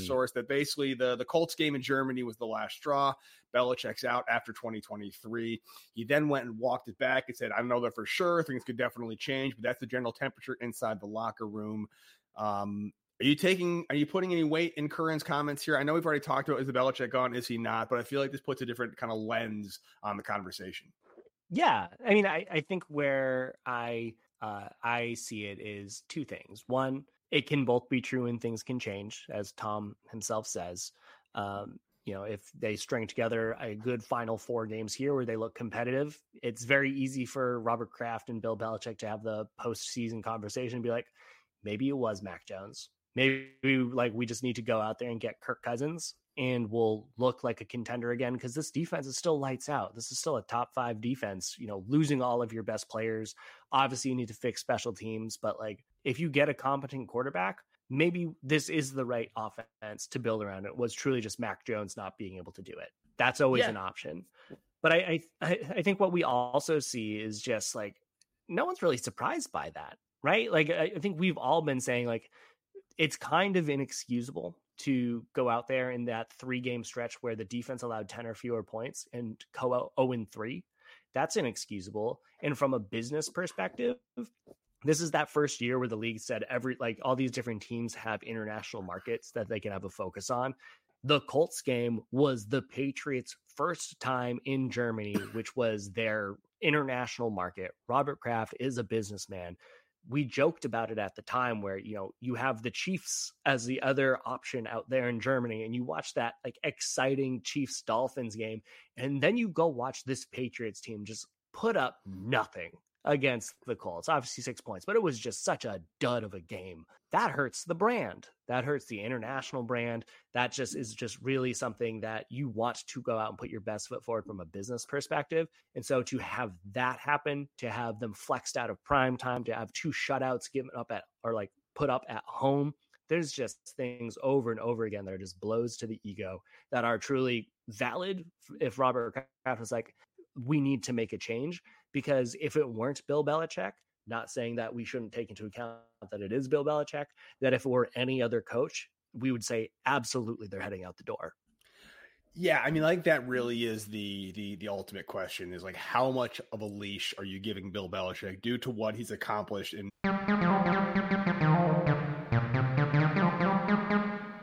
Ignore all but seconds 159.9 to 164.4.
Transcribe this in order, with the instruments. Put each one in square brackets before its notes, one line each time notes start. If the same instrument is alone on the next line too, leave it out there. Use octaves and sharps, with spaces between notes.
[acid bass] G3
G#3
F3
G3
F3
G3
G3
G3
F3
D#3
F3
D#3
D3
A#2
C3
D3
D3
D#3
G3
F3
F3
G3
G#3
G#3